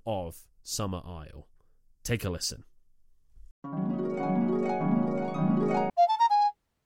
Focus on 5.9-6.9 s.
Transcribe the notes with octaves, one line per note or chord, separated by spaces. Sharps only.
F5
A5
A#5
G#5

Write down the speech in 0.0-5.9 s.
of Summerisle. Take a listen.